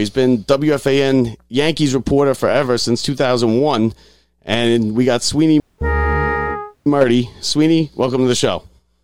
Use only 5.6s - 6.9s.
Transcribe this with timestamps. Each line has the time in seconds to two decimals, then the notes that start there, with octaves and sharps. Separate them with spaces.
5.81 D2 G#4 A#4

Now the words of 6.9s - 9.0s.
Murti. Sweeny, welcome to the show.